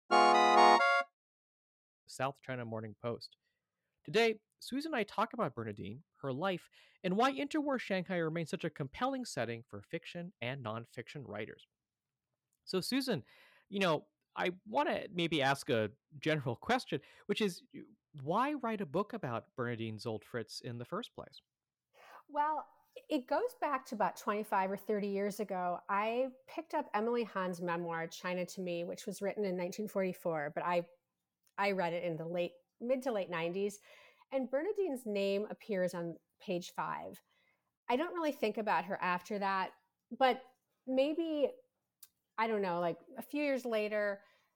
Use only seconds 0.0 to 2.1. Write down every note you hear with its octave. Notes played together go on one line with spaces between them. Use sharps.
G#3 B3 F4 C#6 F6
B5 D#6
A#5 C#6
C#5 F5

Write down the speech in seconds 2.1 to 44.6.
South China Morning Post. Today, Susan and I talk about Bernadine, her life, and why interwar Shanghai remains such a compelling setting for fiction and nonfiction writers. So, Susan, you know, I want to maybe ask a general question, which is why write a book about Bernadine Szold Fritz in the first place? Well, it goes back to about 25 or 30 years ago. I picked up Emily Hahn's memoir, China to Me, which was written in 1944, but I I read it in the late mid to late 90s. And Bernadine's name appears on page five. I don't really think about her after that, but maybe, I don't know, like a few years later,